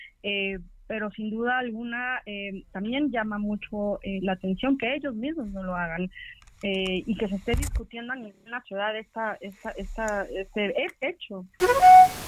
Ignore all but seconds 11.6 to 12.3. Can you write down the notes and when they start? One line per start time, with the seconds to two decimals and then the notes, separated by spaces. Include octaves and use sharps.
11.61 F#4
11.67 B4
11.74 C#5
11.81 F#5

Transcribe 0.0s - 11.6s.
Eh, pero sin duda alguna eh, también llama mucho eh, la atención que ellos mismos no lo hagan. Eh, y que se esté discutiendo a nivel ciudad esta, esta, esta, este hecho.